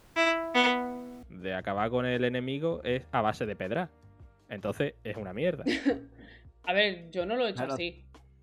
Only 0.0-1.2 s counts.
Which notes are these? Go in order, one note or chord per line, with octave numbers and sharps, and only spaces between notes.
E4
B3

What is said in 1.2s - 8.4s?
de acabar con el enemigo es a base de pedra. Entonces es una mierda. A ver, yo no lo he hecho Claro. así.